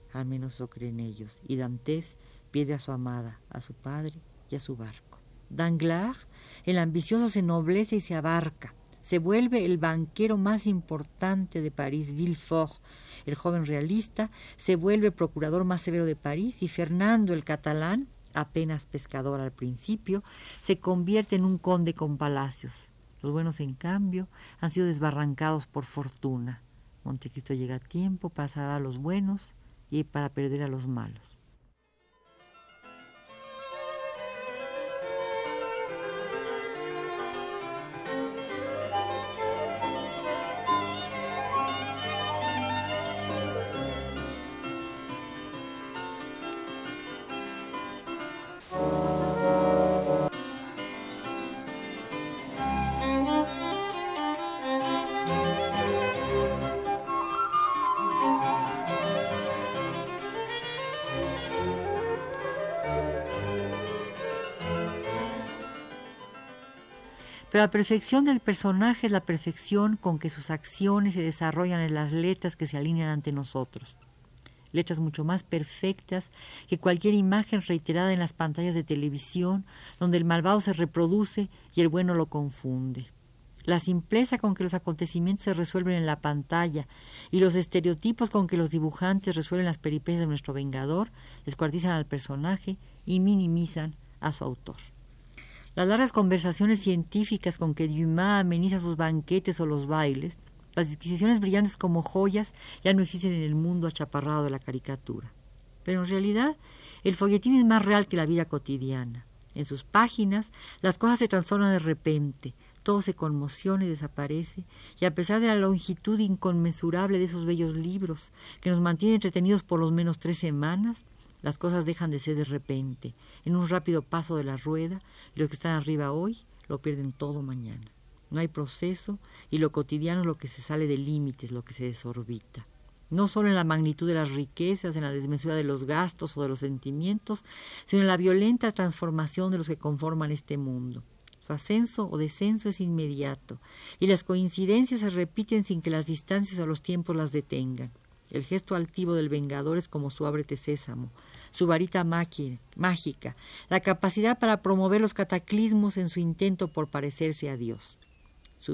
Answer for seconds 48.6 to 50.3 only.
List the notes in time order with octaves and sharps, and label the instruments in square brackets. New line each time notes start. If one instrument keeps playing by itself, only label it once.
[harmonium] D#2 D3 F#3 F#4
E4
F4
D#2 D3 F#3 A#4
D#2 D3 F#3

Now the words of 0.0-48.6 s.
al menos lo creen ellos, y Dantes pierde a su amada, a su padre y a su barco. Danglars, el ambicioso, se noblece y se abarca. Se vuelve el banquero más importante de París, Villefort. El joven realista se vuelve el procurador más severo de París y Fernando, el catalán, apenas pescador al principio, se convierte en un conde con palacios. Los buenos, en cambio, han sido desbarrancados por fortuna. Montecristo llega a tiempo para salvar a los buenos y para perder a los malos.